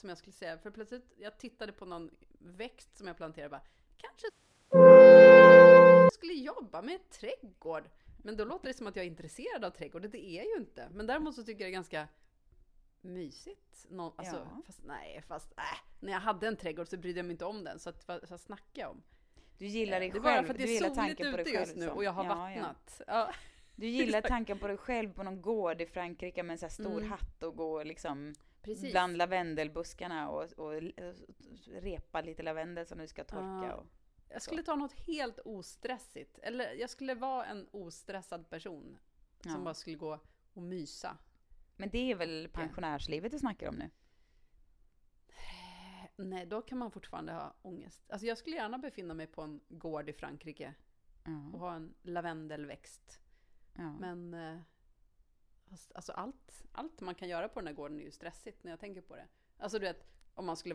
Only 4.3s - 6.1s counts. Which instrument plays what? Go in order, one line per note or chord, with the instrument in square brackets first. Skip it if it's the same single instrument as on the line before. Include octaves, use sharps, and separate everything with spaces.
[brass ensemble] F3 G#3 C4 A4 B4 C5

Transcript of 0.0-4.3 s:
som jag skulle säga, för plötsligt, jag tittade på någon växt som jag planterade bara, kanske